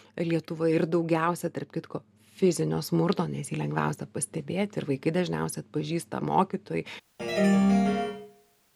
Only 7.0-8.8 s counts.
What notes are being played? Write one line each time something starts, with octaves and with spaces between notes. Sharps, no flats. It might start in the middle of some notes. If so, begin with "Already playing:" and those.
A#2
E5
G3 D#5
D5
C2
A#3
C#3